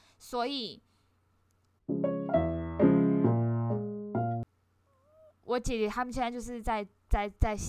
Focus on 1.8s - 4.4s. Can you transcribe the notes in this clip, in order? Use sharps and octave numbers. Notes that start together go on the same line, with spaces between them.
C#3 F3 G#3
C#5
F5
E2 E5
C#3 F3 G#3
A#2
G#3
A#2 F5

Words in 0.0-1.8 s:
所以